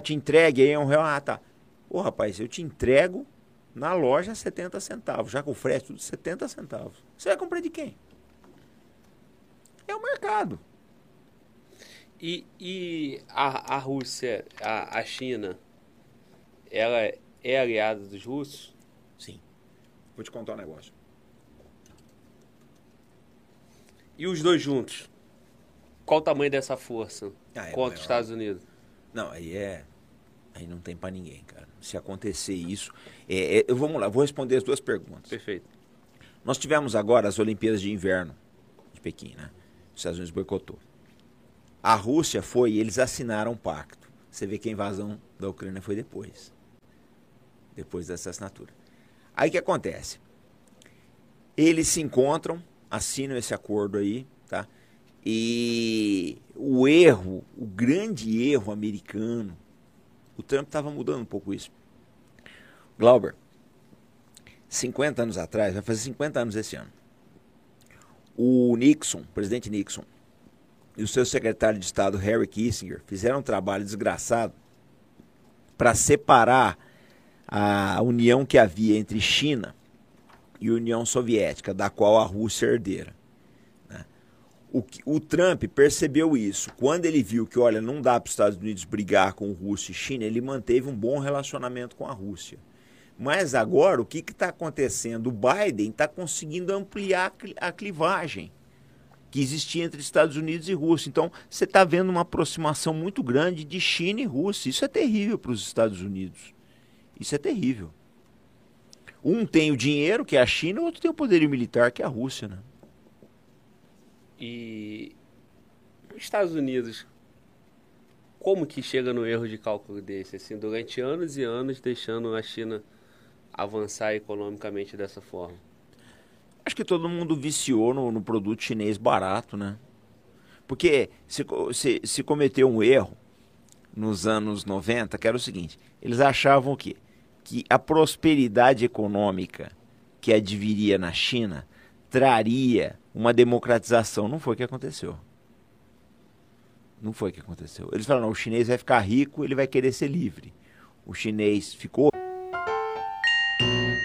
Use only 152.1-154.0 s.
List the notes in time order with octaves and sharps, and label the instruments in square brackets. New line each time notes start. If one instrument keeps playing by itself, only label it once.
[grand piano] F#4
F5 C6 F6
A4 G5 C6
G5 A5
[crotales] A#6 F7
[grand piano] A#1 B2 F#3 [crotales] F7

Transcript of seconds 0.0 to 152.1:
te entregue aí um real. Ah, tá. Ô rapaz, eu te entrego na loja 70 centavos, já com o frete tudo 70 centavos. Você vai comprar de quem? É o mercado. E, e a, a Rússia, a, a China, ela é aliada dos russos? Sim. Vou te contar um negócio. E os dois juntos? Qual o tamanho dessa força ah, é contra os Estados Unidos? Não, aí é. Aí não tem para ninguém, cara. Se acontecer isso. É, é, eu, vamos lá, vou responder as duas perguntas. Perfeito. Nós tivemos agora as Olimpíadas de Inverno de Pequim, né? Os Estados Unidos boicotou. A Rússia foi e eles assinaram um pacto. Você vê que a invasão da Ucrânia foi depois. Depois dessa assinatura. Aí o que acontece? Eles se encontram, assinam esse acordo aí, tá? E o erro, o grande erro americano, o Trump estava mudando um pouco isso. Glauber, 50 anos atrás, vai fazer 50 anos esse ano. O Nixon, presidente Nixon, e o seu secretário de Estado, Harry Kissinger, fizeram um trabalho desgraçado para separar a união que havia entre China e União Soviética, da qual a Rússia é herdeira. O, o, Trump percebeu isso. Quando ele viu que, olha, não dá para os Estados Unidos brigar com Rússia e China, ele manteve um bom relacionamento com a Rússia. Mas agora, o que está acontecendo? O Biden está conseguindo ampliar a clivagem que existia entre Estados Unidos e Rússia. Então, você está vendo uma aproximação muito grande de China e Rússia. Isso é terrível para os Estados Unidos. Isso é terrível. Um tem o dinheiro, que é a China, o outro tem o poderio militar, que é a Rússia. Né? E os Estados Unidos, como que chega no erro de cálculo desse? Assim, durante anos e anos, deixando a China avançar economicamente dessa forma? Acho que todo mundo viciou no, no produto chinês barato, né? Porque se, se, se cometeu um erro nos anos 90, que era o seguinte: eles achavam que, que a prosperidade econômica que adviria na China traria uma democratização. Não foi o que aconteceu. Não foi o que aconteceu. Eles falaram: não, o chinês vai ficar rico, ele vai querer ser livre. O chinês ficou